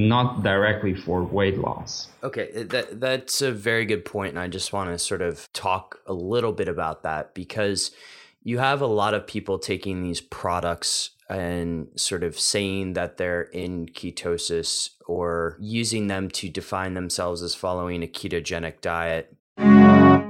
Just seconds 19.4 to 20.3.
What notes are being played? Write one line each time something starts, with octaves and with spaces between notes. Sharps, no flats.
F#2 C#3 G#3 F#4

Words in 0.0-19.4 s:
not directly for weight loss. Okay that that's a very good point and i just want to sort of talk a little bit about that because you have a lot of people taking these products and sort of saying that they're in ketosis or using them to define themselves as following a ketogenic diet.